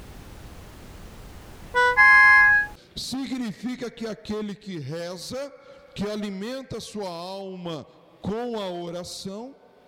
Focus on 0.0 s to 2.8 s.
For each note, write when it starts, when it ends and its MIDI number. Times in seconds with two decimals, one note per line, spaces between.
1.76 1.90 71
1.98 2.61 80
1.98 2.46 84